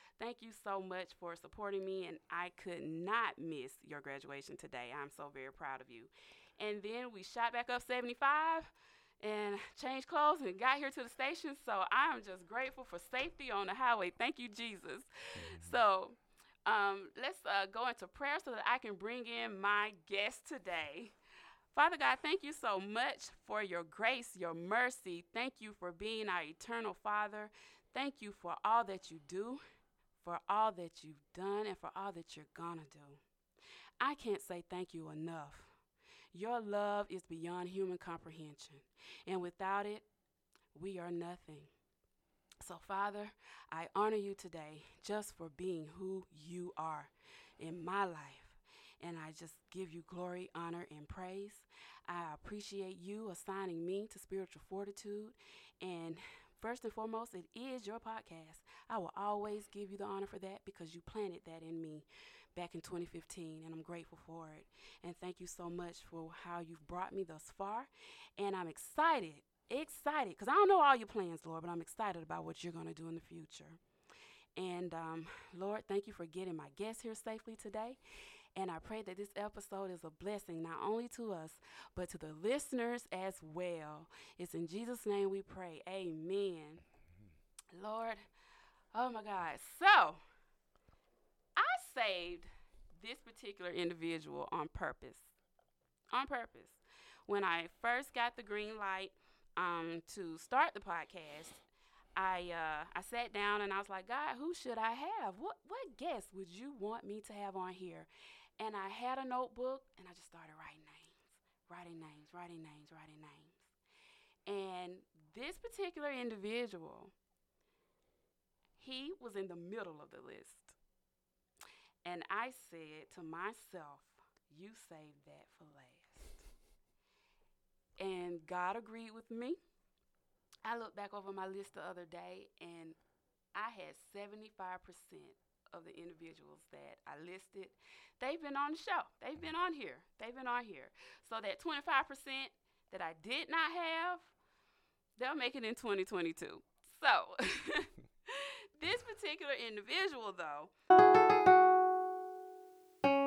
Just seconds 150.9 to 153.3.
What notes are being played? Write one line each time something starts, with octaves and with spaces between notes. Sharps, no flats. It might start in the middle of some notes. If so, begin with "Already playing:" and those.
Already playing: E4 F#4
G#4
A4
G#4
F#4
C#4